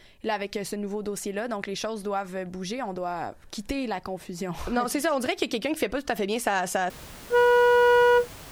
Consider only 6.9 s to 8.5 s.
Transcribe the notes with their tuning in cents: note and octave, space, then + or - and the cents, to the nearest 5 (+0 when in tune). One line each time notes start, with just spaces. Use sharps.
B4 -30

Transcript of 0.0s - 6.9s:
là avec euh, ce nouveau dossier-là, donc les choses doivent bouger, on doit quitter la confusion. Non, c'est ça. On dirait qu'il y a quelqu'un qui fait pas tout à fait bien sa, sa,